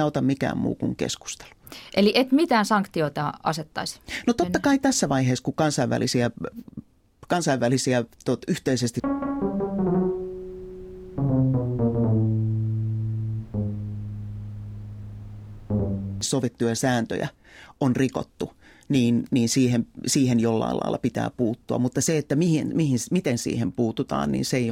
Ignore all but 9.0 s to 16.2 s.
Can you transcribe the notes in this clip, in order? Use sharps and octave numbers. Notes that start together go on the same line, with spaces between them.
C#4
C#4
G3
G3
F#3
F3
F#3
C#3
C3
B2
A#2
A#2
A2
G#2
G#2
G2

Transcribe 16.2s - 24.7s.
sovittuja sääntöjä on rikottu, niin, niin siihen, siihen jollain lailla pitää puuttua. Mutta se, että mihin, mihin, miten siihen puututaan, niin se ei